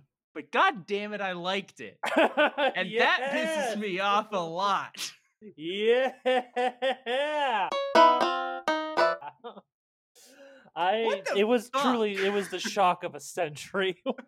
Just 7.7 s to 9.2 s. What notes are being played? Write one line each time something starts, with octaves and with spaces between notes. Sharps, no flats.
C#5
B3 D#4 E4 B4
C4 F4
D#4
F3 B4 D5 E5